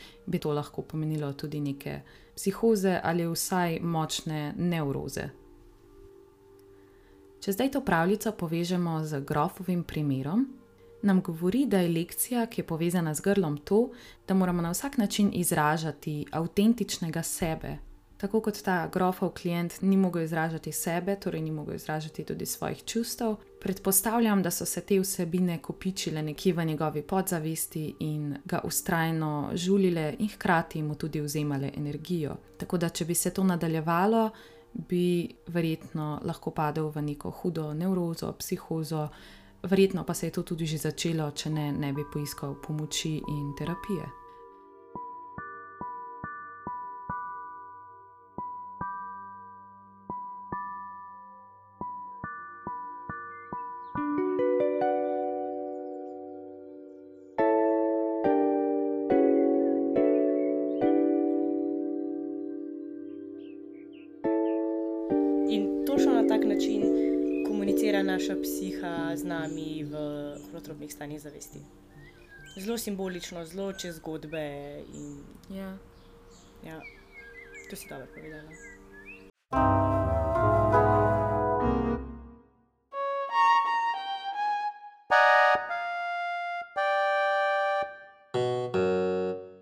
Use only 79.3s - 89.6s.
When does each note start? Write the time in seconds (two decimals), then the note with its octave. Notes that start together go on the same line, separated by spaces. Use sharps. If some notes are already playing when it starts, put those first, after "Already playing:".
79.53 C2 G2 C4 D#4 E5
80.03 D#2
80.35 B1 G#2 F4
80.72 B3 G#4 B4
81.61 C2 A#3
82.93 C#5
83.32 A#5 C#6
83.67 A#5
83.97 G5
84.35 G#5
85.11 D5 D#5 F#5 G#5 A#5
85.70 F5
86.77 D5 G5
88.34 B2
88.74 F#2